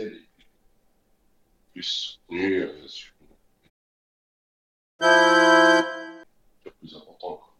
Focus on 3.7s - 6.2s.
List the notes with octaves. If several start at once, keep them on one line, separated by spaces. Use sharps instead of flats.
F3 E4 G6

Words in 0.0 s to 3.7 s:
plus sur, sur